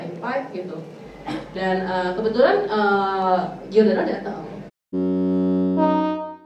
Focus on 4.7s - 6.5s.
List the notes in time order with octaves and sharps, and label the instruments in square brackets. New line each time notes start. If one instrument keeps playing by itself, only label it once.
[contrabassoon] F#2
[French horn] D#4